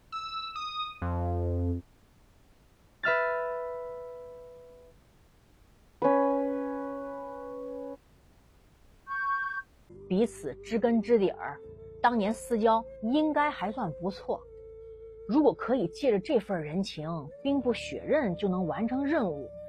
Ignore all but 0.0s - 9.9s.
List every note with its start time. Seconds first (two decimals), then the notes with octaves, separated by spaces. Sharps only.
0.12 E6
0.56 D#6
1.02 F2
3.03 B4 E5 F6 A6
6.02 C#4 B4
9.08 C#6 G6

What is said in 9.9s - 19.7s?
彼此知根知底儿，当年私交应该还算不错。如果可以借着这份人情，兵不血刃就能完成任务。